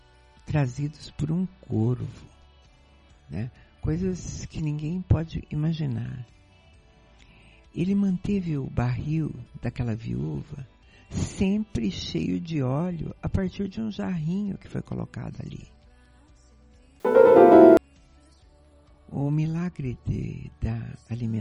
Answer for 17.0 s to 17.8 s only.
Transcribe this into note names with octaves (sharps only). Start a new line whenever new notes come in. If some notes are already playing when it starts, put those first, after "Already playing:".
A4 B4
A#4 C5
A4 B4
F4 G4
E4 F#4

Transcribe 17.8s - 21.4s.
O milagre de,